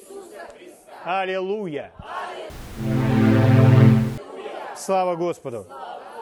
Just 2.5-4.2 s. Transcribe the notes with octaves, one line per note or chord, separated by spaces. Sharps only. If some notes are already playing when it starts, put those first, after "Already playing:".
A2 C3